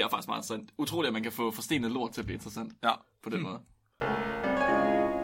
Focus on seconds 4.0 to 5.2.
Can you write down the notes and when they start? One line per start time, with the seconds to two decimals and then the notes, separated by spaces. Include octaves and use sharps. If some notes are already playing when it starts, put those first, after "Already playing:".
4.01 C#2 A3 A#4
4.44 G3 C4
4.57 C#5 G#5
4.68 C#2 E4 G#4 D#5 F5